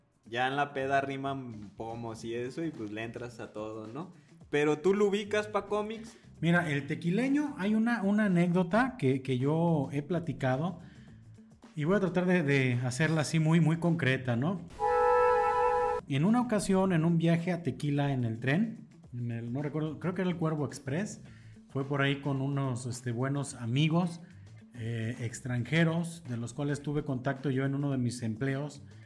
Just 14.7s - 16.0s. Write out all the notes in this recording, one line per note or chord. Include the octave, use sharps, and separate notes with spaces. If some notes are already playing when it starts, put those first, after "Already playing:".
A4 B4 G#5 B5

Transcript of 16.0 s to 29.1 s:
En una ocasión, en un viaje a Tequila en el tren, en el, no recuerdo, creo que era el Cuervo Express, fue por ahí con unos este, buenos amigos eh, extranjeros, de los cuales tuve contacto yo en uno de mis empleos